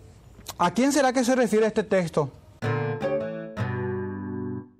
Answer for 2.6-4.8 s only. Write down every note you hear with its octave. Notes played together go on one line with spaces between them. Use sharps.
A#2 D3 B3
D2 G4 C#5
E3
G2 B2 B3